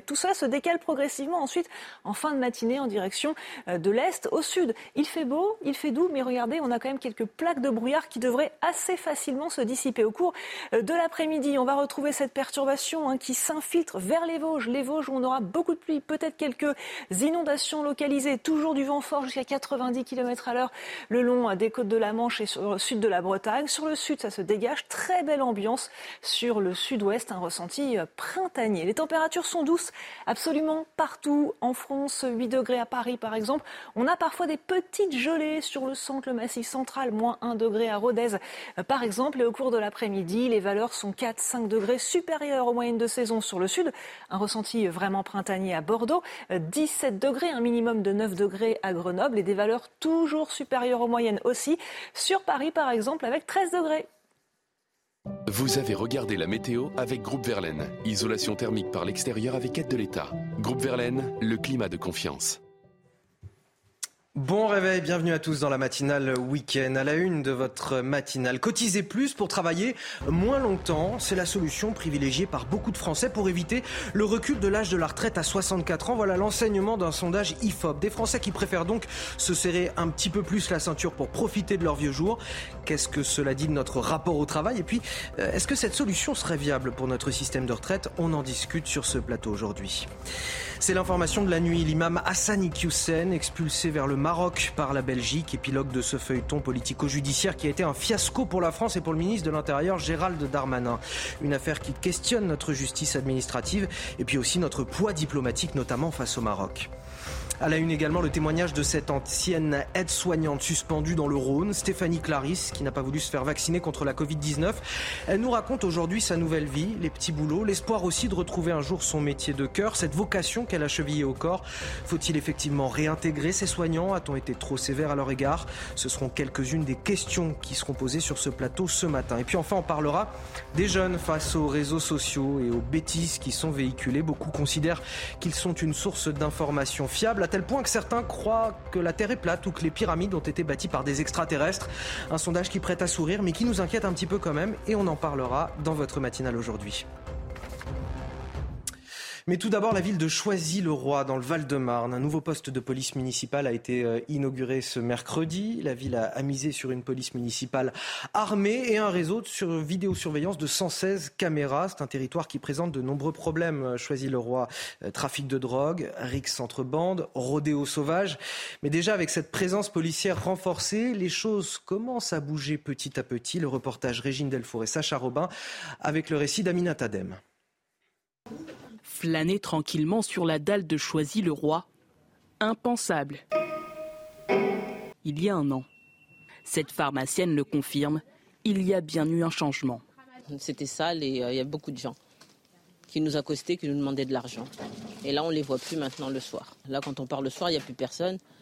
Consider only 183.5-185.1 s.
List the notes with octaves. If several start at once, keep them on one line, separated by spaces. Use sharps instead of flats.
D#4 D#5
G3 A3 B3 C4 D4 G4